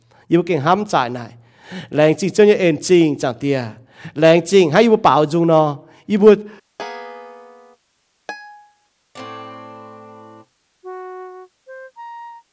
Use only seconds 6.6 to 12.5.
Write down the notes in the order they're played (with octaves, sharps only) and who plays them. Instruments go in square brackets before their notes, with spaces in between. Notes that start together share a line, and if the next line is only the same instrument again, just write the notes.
[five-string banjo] A#3 B3 G#4
G#5
[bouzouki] A2 C4 D4
[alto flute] F#4
C5
A#5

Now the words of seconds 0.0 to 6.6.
要见冚在内，靓字将一眼睛就啲啊，靓字系要保住咯，要不